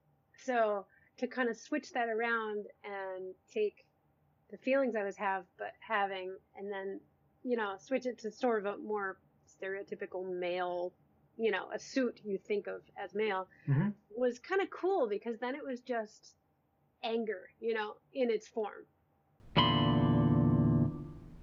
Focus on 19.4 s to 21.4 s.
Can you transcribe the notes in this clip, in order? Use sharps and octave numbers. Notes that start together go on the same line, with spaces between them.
E2 A#2 D3 B5 C6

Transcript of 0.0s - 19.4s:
So to kind of switch that around and take the feelings I was have but having, and then you know switch it to sort of a more stereotypical male you know, a suit you think of as male mm-hmm. Was kind of cool because then it was just anger, you know, in its form.